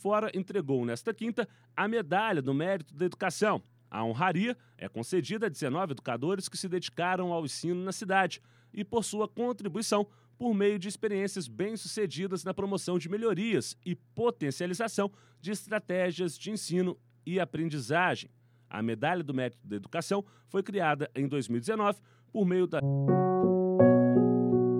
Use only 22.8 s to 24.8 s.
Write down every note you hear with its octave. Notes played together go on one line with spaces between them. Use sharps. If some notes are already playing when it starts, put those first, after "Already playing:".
Already playing: C#3
F#3 F#4
F#3
B2 C#5
F#3 G#4
B2 F#4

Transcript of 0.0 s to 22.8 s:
Fora entregou nesta quinta a Medalha do Mérito da Educação. A honraria é concedida a 19 educadores que se dedicaram ao ensino na cidade e por sua contribuição por meio de experiências bem-sucedidas na promoção de melhorias e potencialização de estratégias de ensino e aprendizagem. A Medalha do Mérito da Educação foi criada em 2019 por meio da